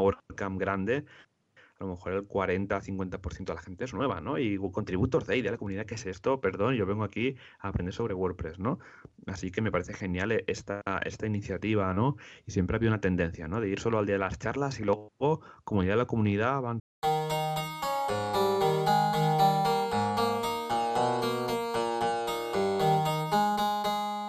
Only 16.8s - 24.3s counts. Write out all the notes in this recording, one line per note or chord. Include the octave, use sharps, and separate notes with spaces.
D#3
D#4
D#4
C#4
G#2
G3
D#3
G#3
D#3
G3
A#3
G#2
A#3
D#4
A#2
B2
A#3
A#3
A#2
A#2
D#4
G2
D#3
D#4
G#3
G#3
G#3